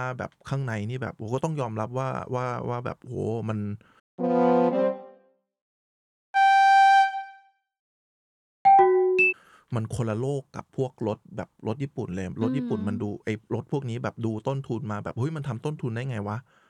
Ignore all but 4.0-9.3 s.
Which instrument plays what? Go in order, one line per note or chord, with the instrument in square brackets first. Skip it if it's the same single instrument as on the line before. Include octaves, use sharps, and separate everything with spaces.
[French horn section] F3 B3
G3 C4
[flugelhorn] G5
[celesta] G5
F#4
E7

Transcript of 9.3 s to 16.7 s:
มันคนละโลกกับพวกรถแบบรถญี่ปุ่นเลยรถญี่ปุ่นมันดูไอรถพวกนี้แบบดูต้นทุนมาแบบเฮ้ยมันทำต้นทุนได้ไงวะ